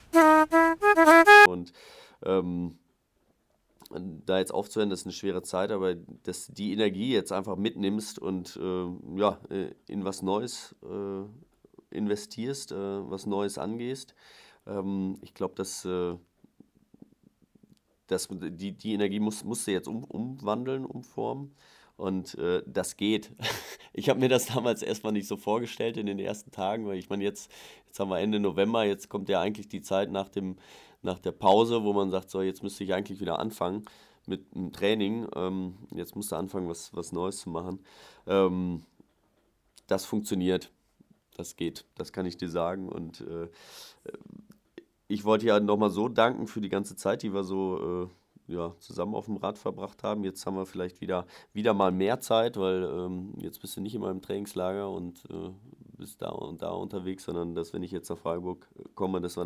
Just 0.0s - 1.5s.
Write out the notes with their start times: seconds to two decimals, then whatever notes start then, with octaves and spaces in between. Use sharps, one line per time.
0.14 E4
0.22 D#4
0.52 E4
0.81 G#4
0.96 E4
1.06 D#4
1.11 E4
1.26 G#4